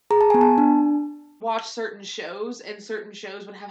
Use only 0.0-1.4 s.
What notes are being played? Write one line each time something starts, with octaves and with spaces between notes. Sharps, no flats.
G#4 A#5
A5
B3 G#5
A5
D4